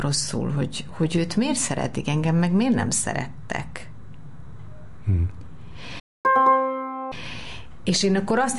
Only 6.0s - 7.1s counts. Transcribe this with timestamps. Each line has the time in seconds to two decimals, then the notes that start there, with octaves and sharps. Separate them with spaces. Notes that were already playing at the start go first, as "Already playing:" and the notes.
6.25 C5
6.35 C4
6.46 C5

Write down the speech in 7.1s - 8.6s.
És én akkor azt